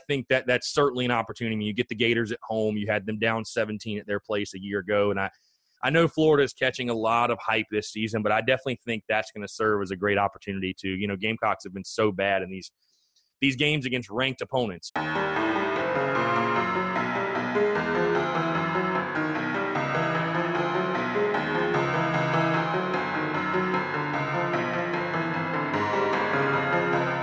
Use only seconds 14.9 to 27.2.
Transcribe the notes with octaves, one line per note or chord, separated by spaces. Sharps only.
D#2
G3
A2
G3
F#1
C#3
A#2
A#3
F#2
F#3
B1
G3
B1
G#3
E2
F3
D2
E3
F#2
F#3
G1
D#3
B1
G3
C#2
E3
A1
F3
D2
F#3
B1
G#3
D#2
F3
C#2
E3
C#2
E3
D2
F#3
G1
D#3
F#2
F#3
G1
D3
C#2
F3
B1
F3
G1
E3
G#1
D3
G#2
G3
G1
C#3
F2
F3
C#2